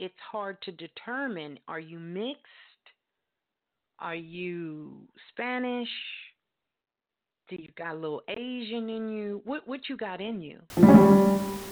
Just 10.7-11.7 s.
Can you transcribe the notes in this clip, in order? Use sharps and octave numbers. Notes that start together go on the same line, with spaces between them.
F3
G3
C#4
G3